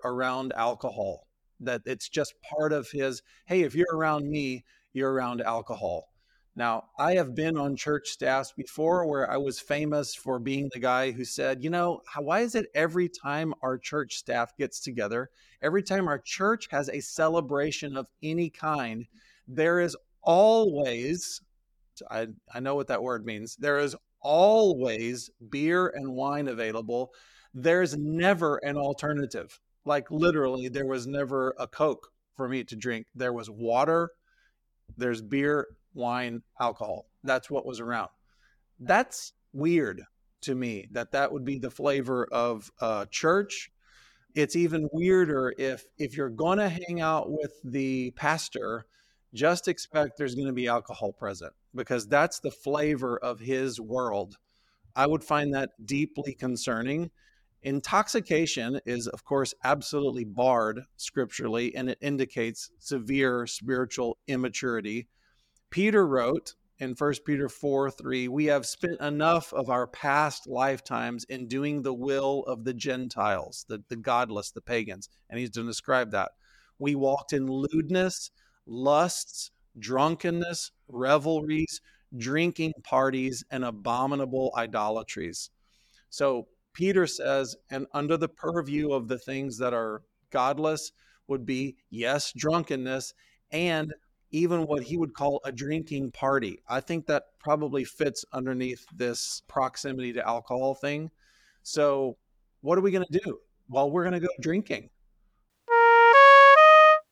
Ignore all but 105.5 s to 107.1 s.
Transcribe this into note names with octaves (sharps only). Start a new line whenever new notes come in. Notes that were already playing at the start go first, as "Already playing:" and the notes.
A#4
C#5
D#5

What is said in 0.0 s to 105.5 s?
around alcohol. That it's just part of his, hey, if you're around me, you're around alcohol. Now, I have been on church staffs before where I was famous for being the guy who said, you know, why is it every time our church staff gets together, every time our church has a celebration of any kind, there is always, I, I know what that word means, there is always beer and wine available. There's never an alternative. Like literally, there was never a Coke for me to drink. There was water, there's beer, wine, alcohol. That's what was around. That's weird to me that that would be the flavor of a church. It's even weirder if if you're going to hang out with the pastor, just expect there's going to be alcohol present because that's the flavor of his world. I would find that deeply concerning. Intoxication is, of course, absolutely barred scripturally, and it indicates severe spiritual immaturity. Peter wrote in 1 Peter 4 3, we have spent enough of our past lifetimes in doing the will of the Gentiles, the, the godless, the pagans. And he's to describe that. We walked in lewdness, lusts, drunkenness, revelries, drinking parties, and abominable idolatries. So Peter says, and under the purview of the things that are godless would be, yes, drunkenness, and even what he would call a drinking party. I think that probably fits underneath this proximity to alcohol thing. So, what are we going to do? Well, we're going to go drinking